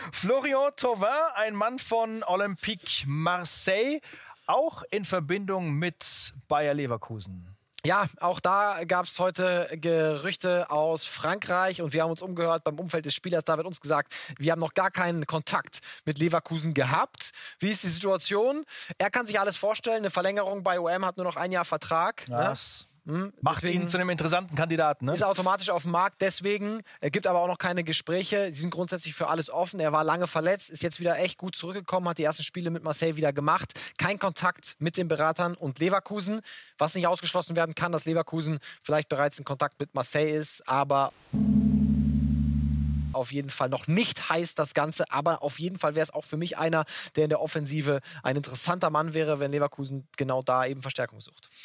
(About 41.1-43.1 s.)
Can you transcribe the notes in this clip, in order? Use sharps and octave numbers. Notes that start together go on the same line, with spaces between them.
D2 G#3 A3 B3